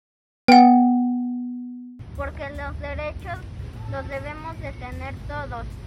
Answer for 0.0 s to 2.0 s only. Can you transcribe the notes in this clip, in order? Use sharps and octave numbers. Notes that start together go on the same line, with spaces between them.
B3 F#5 G5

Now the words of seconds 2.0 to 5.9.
porque los derechos los debemos de tener todos,